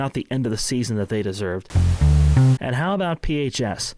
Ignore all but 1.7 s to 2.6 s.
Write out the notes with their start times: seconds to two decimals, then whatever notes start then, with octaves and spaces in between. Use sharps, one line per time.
1.75 F1
2.01 D2
2.37 C3